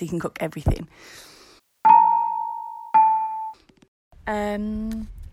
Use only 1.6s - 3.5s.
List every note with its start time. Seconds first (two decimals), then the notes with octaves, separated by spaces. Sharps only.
1.85 A5 A#5
2.94 A5